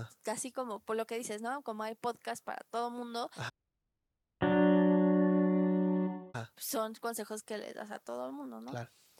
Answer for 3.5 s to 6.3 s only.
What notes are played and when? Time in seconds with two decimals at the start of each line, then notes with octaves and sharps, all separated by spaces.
4.42 F#3 D4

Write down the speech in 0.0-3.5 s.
Casi como por lo que dices, ¿no? Como hay podcast para todo el mundo,